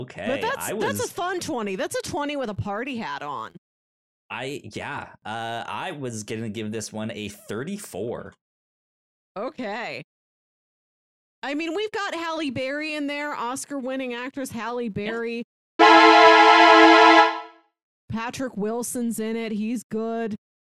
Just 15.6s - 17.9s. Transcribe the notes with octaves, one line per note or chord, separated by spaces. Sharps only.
E4 A4 F5 G#5 B5 C6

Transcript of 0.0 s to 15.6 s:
Okay. but that's I was, that's a fun twenty. That's a twenty with a party hat on. I, yeah. Uh, I was going to give this one a 34. Okay. I mean, we've got Halle Berry in there, Oscar winning actress Halle Berry.